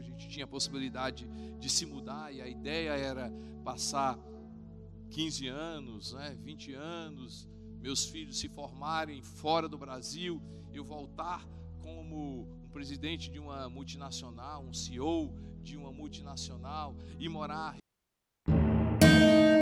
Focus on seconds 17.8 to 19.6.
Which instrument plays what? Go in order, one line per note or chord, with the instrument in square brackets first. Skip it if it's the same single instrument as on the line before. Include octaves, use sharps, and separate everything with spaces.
[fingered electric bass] D#2 A2 D#3
[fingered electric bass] A3 [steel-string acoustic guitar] D#4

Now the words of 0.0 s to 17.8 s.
a gente tinha a possibilidade de se mudar, e a ideia era passar 15 anos, né, 20 anos, meus filhos se formarem fora do Brasil, eu voltar como um presidente de uma multinacional, um CEO de uma multinacional e morar